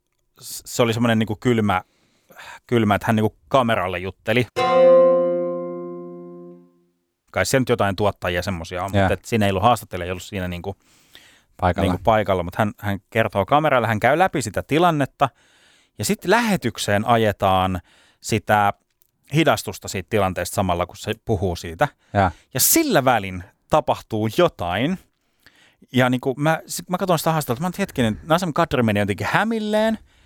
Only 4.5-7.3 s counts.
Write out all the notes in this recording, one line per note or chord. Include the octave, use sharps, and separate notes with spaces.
F3 B3 C4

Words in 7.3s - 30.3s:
Kai se nyt jotain tuottajia semmoisia on, mutta että siinä ei ollut haastattelija, ei ollut siinä niin kuin, paikalla. Niin kuin paikalla. Mutta hän, hän kertoo kameralle, hän käy läpi sitä tilannetta ja sitten lähetykseen ajetaan sitä hidastusta siitä tilanteesta samalla, kun se puhuu siitä. Ja, ja sillä välin tapahtuu jotain. Ja niin kuin mä, mä katson sitä haastattelua, mä hetkinen, Nasem Kadri meni jotenkin hämilleen–